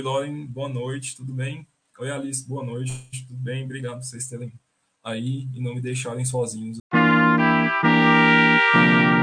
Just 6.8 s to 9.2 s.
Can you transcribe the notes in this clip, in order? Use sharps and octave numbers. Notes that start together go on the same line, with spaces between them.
E3 A#3 D4 F4
E4 G4
E3 A#3 D4 G4 A#4
D2 C3 F3 A#3 D4